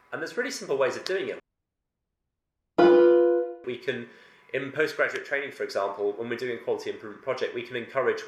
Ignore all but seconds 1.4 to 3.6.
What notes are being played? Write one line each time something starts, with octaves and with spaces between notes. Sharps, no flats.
F4 B4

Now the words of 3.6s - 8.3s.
We can, in postgraduate training, for example, when we're doing a quality improvement project, we can encourage